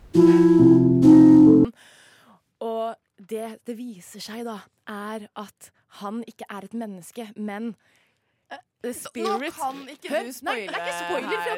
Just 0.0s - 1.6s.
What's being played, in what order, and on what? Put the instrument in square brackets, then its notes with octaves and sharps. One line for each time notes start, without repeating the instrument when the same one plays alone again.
[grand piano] F3 [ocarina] E4
[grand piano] C3
[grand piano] C4 [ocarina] D#4
[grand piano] A3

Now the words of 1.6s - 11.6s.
han. Og det det viser seg, da, er at han ikke er et menneske, men spirit Nå kan ikke Hør, du Nei, spoile det er ikke spoiler, for jeg har